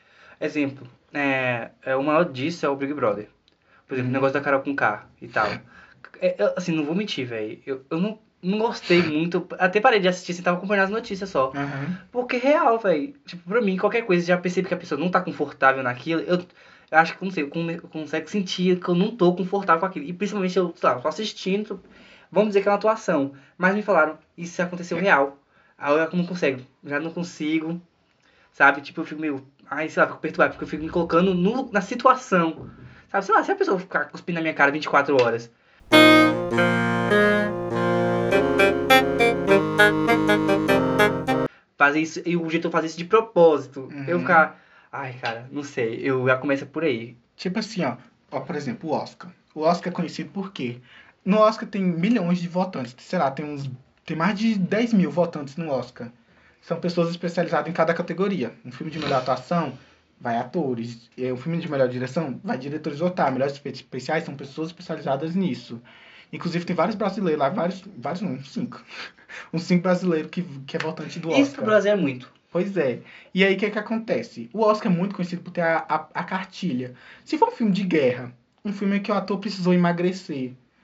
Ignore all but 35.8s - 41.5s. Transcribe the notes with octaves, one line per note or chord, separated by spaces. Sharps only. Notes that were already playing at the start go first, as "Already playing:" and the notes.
A#2 F3 D#4
A#2
F3
A#2 F3 G#3
A#2 F3
F2 C#3 F3 G3
G3
F2 C#3 F3 C4
A#3
G#2 D#3 G3
G#3
G#2 D#3 A#3
G#3
G3
F2 C3 D#3 G3
G#3
C3 D#3 C4